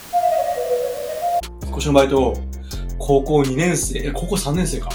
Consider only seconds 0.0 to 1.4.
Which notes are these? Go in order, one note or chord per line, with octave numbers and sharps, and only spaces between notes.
F5
E5
D#5
C#5
D5
B4
C5
B4
C#5
D5
D#5
F5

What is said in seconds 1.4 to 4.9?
引っ越しのバイトを、高校2年生、え、高校3年生か。